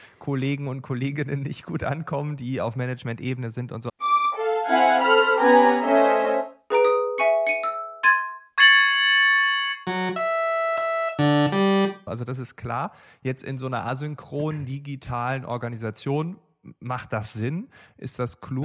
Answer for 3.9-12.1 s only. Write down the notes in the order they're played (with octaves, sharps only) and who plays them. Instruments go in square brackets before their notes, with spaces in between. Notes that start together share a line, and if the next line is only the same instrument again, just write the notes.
[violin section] D6
A4 F5
C4 E4 F5 F#5 G#5
A4 C5 B5 F6
B3 C#4 G4 B4 G#5 A#5
A3 C#4 C5 D#5 E5
[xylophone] G#4 B4 A#5 D7
D#6
E5 G#5 C#6 C#7
C#7 D#7
E6
C6 G#6 A6 D#7
[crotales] C#6 G#6 A6 C7 C#7 F#7
[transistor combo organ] F#3
E5
E5
D3
G3